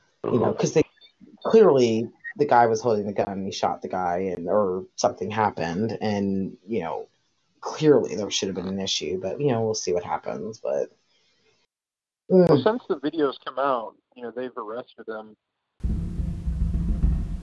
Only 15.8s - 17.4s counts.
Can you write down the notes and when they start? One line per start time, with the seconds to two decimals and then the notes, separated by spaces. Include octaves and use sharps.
15.84 D#3
15.89 E3
16.18 F3
16.46 E3
16.60 E3
16.74 E3
16.88 F3
17.03 F#3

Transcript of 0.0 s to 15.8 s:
You know, because they clearly the guy was holding the gun, and he shot the guy, and or something happened, and you know, clearly there should have been an issue. But you know, we'll see what happens. But Well, Mm, since the videos come out, you know they've arrested him.